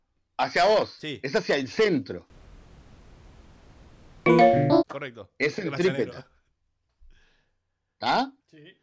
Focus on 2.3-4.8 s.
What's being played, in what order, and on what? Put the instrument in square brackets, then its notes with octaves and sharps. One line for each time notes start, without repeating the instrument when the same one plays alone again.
[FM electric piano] E3 A#3 B4 [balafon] F4
[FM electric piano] A#3 [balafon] C#5 F5
[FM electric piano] B2 D3
D4 E4 F4